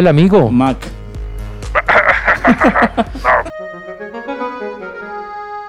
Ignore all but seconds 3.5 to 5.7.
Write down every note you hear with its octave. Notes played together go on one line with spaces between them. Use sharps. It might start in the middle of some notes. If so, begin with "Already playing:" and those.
Already playing: D#5
F#3
F3
F#3
G#3 C#5
A#3 C#5
C#4 B4
B3
G#3
F#3 A#4
A#4
G#3 G#4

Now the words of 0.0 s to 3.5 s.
el amigo? Mac. No,